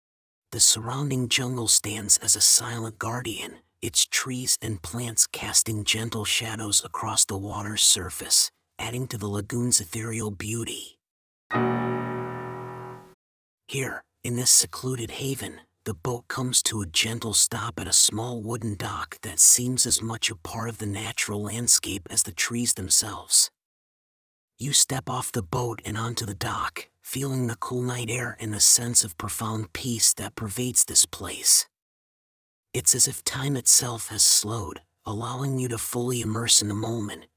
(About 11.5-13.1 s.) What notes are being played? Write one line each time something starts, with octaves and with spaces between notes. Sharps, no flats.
E1 A#2 F#4 D#6 A#6